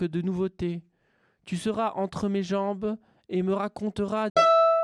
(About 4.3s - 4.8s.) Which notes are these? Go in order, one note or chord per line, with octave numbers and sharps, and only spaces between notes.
E5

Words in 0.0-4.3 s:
de nouveautés. Tu seras entre mes jambes et me raconteras